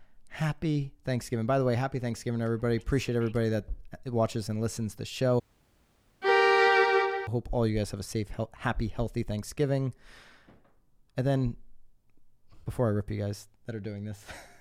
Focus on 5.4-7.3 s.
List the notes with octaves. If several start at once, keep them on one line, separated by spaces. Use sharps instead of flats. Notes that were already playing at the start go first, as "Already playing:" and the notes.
G4 A#4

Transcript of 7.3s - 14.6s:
Hope all you guys have a safe, happy, healthy Thanksgiving. And then, before I rip you guys that are doing this,